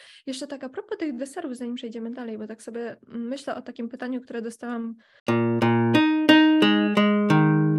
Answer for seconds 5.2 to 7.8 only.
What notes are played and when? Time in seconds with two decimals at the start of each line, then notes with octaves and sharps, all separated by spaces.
5.28 A#2
5.62 A#2
5.95 D#4
6.29 D#4
6.62 G#3
6.97 G#3
7.30 D#3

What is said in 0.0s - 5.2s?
Jeszcze tak a propos tych deserów, zanim przejdziemy dalej, bo tak sobie myślę o takim pytaniu, które dostałam